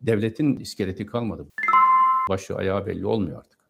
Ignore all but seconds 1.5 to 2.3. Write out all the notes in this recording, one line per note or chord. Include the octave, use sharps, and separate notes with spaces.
A6
C7
E6
C6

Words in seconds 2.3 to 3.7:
Başı ayağı belli olmuyor artık.